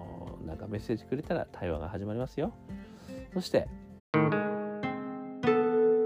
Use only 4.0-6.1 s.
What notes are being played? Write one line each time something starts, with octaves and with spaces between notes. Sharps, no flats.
A2 D#3
G#3
C4
B3 A4